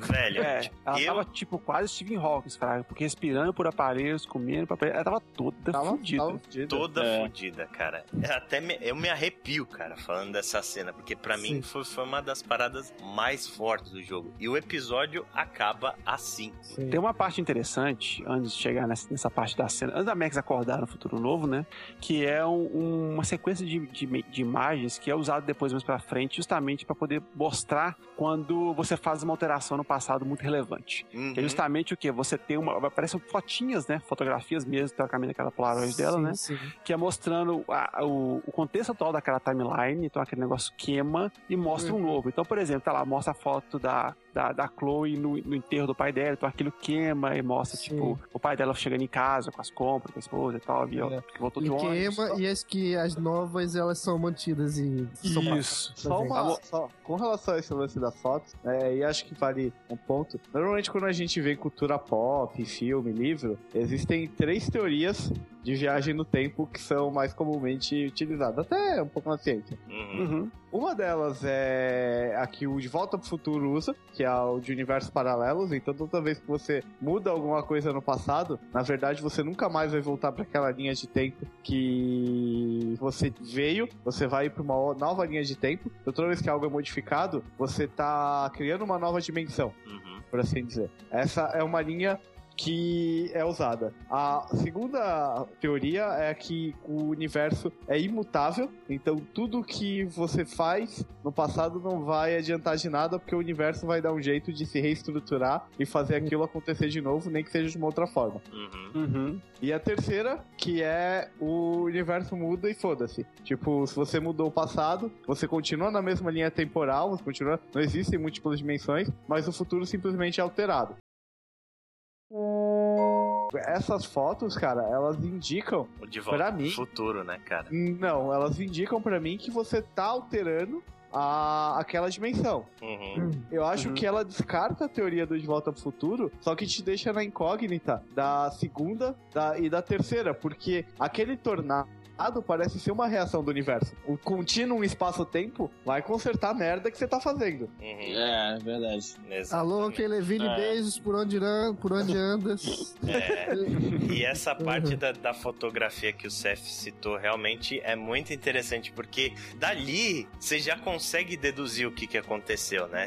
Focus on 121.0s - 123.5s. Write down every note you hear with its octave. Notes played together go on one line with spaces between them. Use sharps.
G#3
C5 A#5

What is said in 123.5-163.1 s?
Essas fotos, cara, elas indicam, O de volta Pra pro mim- futuro, né, cara? não, elas indicam pra mim que você tá alterando a, aquela dimensão. Uhum. Eu acho Uhum. que ela descarta a teoria do De Volta pro Futuro, só que te deixa na incógnita da segunda da- e da terceira, porque aquele tornado parece ser uma reação do universo. O contínuo espaço-tempo vai consertar a merda que você tá fazendo. Uhum. É, verdade. Exatamente. Alô, Kelevine, É. beijos por onde, por onde andas. É. E essa parte da, da fotografia que o Seth citou realmente é muito interessante, porque dali você já consegue deduzir o que, que aconteceu, né?